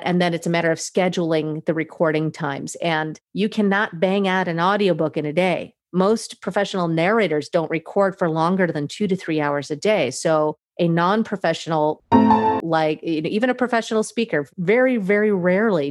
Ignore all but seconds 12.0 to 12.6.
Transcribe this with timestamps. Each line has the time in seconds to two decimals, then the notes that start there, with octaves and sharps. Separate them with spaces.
12.12 A2 A3 C4 A#5
12.30 A5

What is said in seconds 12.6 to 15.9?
like even a professional speaker very very rarely